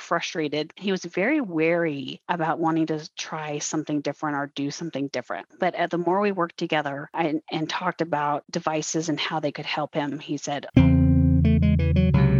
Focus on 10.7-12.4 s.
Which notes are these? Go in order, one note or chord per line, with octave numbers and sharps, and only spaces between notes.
E2 C#3 C4
A3
G#3
E3
F#3
C#2 C3 F#3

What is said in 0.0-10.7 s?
frustrated. He was very wary about wanting to try something different or do something different. But the more we worked together and, and talked about devices and how they could help him, he said,